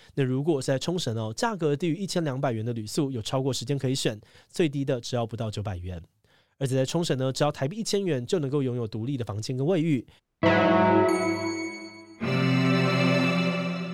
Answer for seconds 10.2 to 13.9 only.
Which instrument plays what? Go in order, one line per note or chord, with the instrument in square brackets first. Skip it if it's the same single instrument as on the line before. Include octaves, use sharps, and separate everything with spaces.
[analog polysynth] G#2 F#3 [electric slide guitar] E4
[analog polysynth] C#7
[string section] C3 F3 F#3 D5 E6